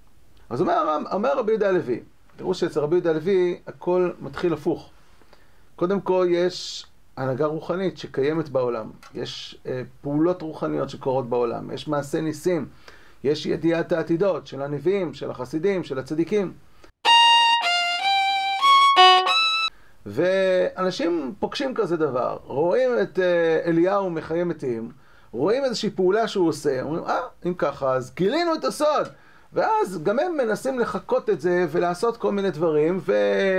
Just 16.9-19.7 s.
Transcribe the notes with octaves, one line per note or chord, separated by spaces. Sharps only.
A#5
F5
G5
C#6
F#4
E6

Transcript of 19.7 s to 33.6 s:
ואנשים פוגשים כזה דבר, רואים את אה, אליהו מחיה מתים, רואים איזושהי פעולה שהוא עושה, אומרים, אה, אם ככה, אז גילינו את הסוד. ואז גם הם מנסים לחקות את זה ולעשות כל מיני דברים,